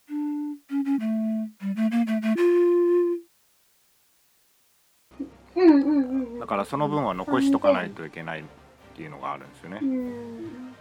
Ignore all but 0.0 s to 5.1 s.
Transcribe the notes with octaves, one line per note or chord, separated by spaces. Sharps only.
D4
C#4
C#4
A3
G3
A3
A#3
A3
A3
F4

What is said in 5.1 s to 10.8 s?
うんうんうんうん。だからその分は残しとかないといけないっていうのがあるんですよねうん。